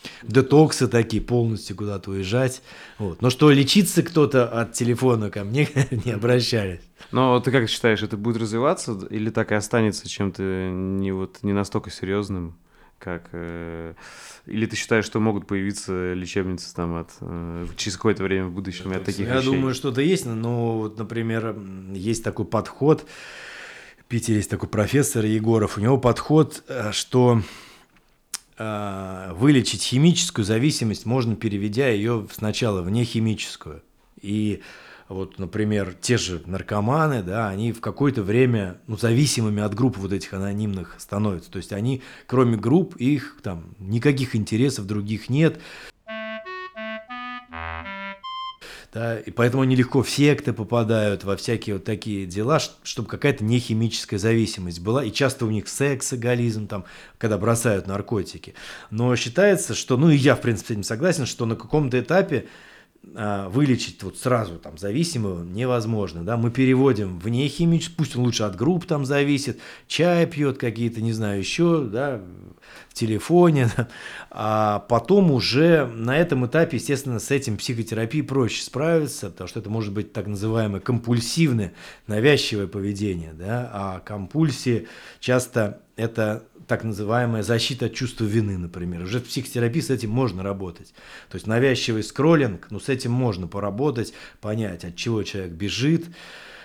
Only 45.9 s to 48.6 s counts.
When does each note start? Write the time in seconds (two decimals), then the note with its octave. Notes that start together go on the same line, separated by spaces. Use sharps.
46.08 A3
46.45 F#4
46.76 A3
47.09 B3
47.51 E2
47.84 G3
48.24 C6